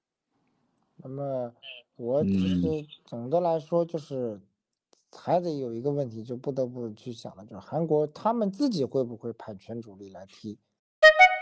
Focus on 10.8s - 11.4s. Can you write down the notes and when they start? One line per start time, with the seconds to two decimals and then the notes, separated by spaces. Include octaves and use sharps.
11.03 D#5
11.19 F#5